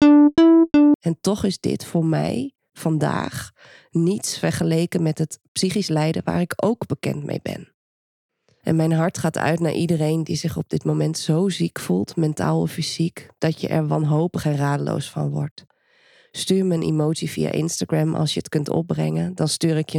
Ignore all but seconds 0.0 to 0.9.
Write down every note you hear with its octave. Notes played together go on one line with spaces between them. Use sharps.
D4
E4
D4